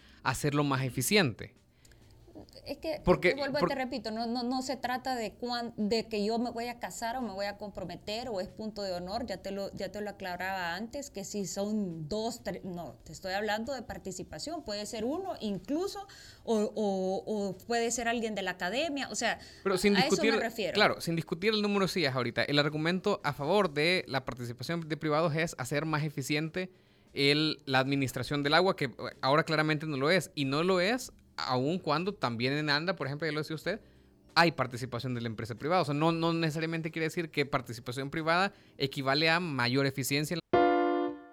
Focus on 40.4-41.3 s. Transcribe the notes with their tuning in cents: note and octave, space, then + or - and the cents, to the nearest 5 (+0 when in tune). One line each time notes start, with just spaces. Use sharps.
D4 +0 F4 +5 B4 +0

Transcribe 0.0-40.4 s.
hacerlo más eficiente es que, porque, vuelvo te repito, no, no, no se trata de, de que yo me voy a casar o me voy a comprometer o es punto de honor, ya te lo, ya te lo aclaraba antes, que si son dos, tres, no, te estoy hablando de participación, puede ser uno incluso o, o, puede ser alguien de la academia, o sea, Pero sin a discutir, eso me refiero. Claro, sin discutir el número de sillas ahorita, el argumento a favor de la participación de privados es hacer más eficiente el, la administración del agua, que ahora claramente no lo es, y no lo es aun cuando también en ANDA, por ejemplo, ya lo decía usted, hay participación de la empresa privada. O sea, no, no necesariamente quiere decir que participación privada equivale a mayor eficiencia en